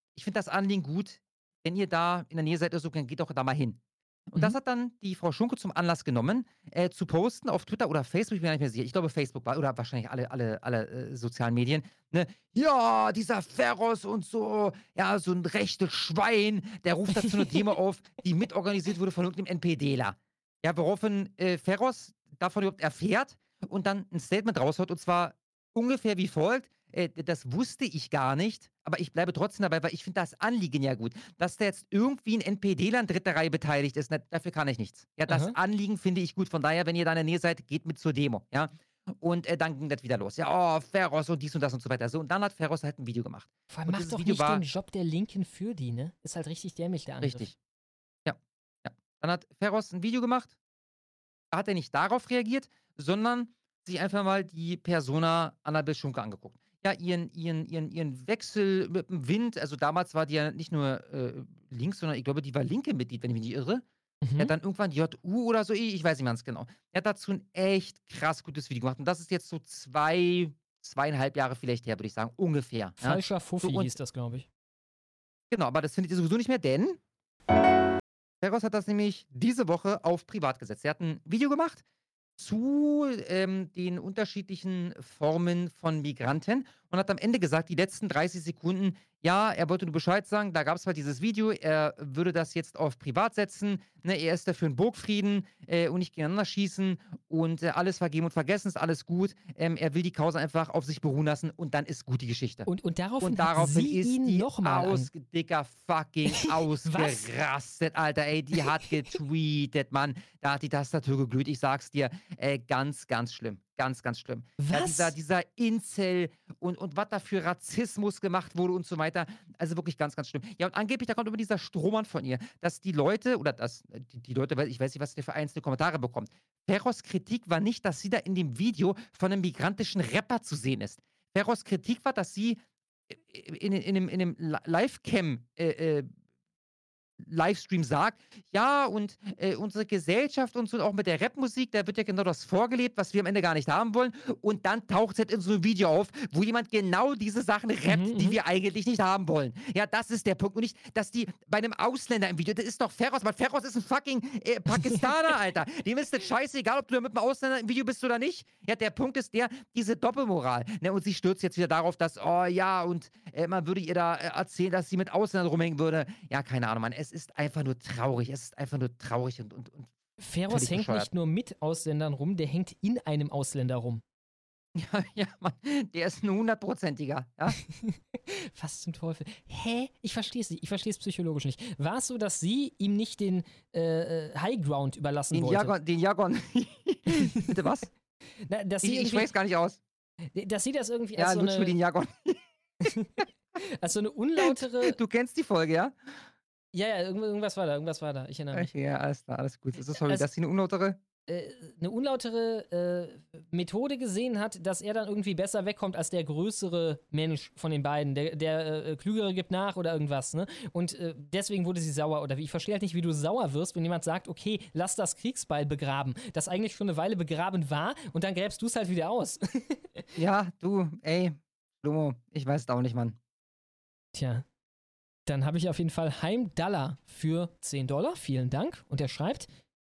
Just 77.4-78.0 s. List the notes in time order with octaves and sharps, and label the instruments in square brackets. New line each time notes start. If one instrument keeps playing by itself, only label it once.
[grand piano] F#2 F#3 A3 E4 F#5
E5
F#4 F#5